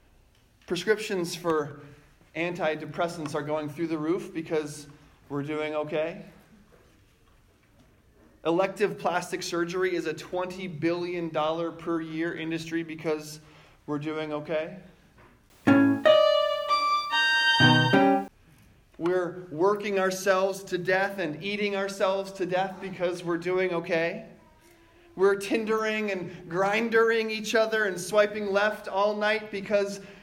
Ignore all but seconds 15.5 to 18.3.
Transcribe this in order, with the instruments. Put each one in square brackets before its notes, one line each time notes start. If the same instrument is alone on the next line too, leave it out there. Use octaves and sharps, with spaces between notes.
[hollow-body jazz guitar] A2 C#4
[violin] D5 [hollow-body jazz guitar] D#5
[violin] D6
A#5 G6
[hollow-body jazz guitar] B2 D#3 B3
G3 C#4 G4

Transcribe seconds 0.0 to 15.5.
Prescriptions for antidepressants are going through the roof because we're doing okay. Elective plastic surgery is a $20 billion per year industry because we're doing okay.